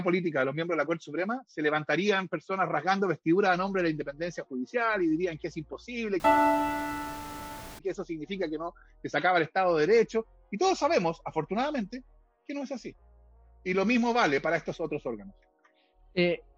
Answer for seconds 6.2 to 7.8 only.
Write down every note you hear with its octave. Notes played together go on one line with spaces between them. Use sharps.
D4 E5 A5